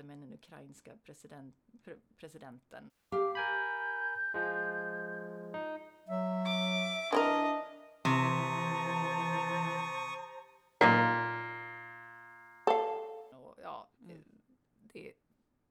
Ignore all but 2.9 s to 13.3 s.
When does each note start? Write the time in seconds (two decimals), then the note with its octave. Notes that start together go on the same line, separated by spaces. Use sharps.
3.12 G4 F5 D6
3.35 A#4 G#5 B5 G6
4.34 F3 G#3
5.54 D#4
6.08 F#3 E5
6.45 D6
7.13 E3 D4 E4 A#4 D#5
8.05 C3 E3 C5 A5 A#5 C#6 D#6
10.81 A#2 A#3 D#4 A#4
12.67 A4 F5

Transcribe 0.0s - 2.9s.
med den ukrainska president, pre, presidenten.